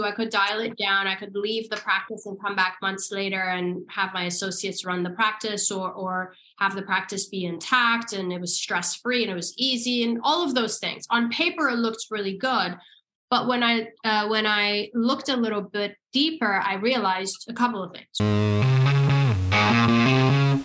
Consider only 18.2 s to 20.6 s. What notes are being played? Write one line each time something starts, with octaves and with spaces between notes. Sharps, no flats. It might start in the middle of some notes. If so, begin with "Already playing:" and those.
Already playing: G#2
C3
C#3
C#3
F#2
G#2
A#2
A#2
C3
C#3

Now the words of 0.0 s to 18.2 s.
I could dial it down. I could leave the practice and come back months later and have my associates run the practice or, or have the practice be intact. And it was stress free and it was easy and all of those things. On paper, it looked really good. But when I uh, when I looked a little bit deeper, I realized a couple of things.